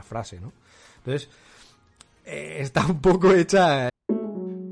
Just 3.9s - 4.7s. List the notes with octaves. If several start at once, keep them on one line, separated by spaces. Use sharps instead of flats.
A3
G#3
F#3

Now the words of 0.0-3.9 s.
frase, ¿no? Entonces, eh, está un poco hecha,